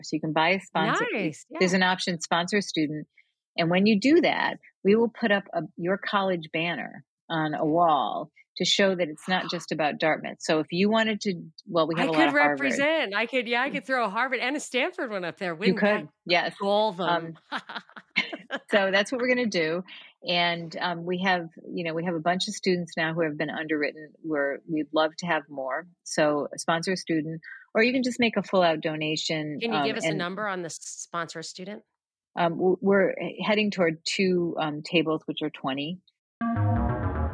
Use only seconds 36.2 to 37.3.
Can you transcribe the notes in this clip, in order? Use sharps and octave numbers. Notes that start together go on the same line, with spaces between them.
A#3
G#2
C2
B2
F#2
D#2